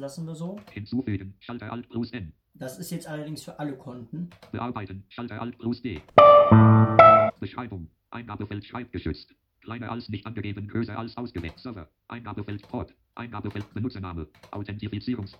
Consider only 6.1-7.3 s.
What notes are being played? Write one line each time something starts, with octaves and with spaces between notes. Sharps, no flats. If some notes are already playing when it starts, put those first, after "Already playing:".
D5
A2
E5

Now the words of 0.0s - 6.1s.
lassen wir so. Hinzufügen. Schalter Alt plus N. Das ist jetzt allerdings für alle Konten. Bearbeiten. Schalter Alt plus D.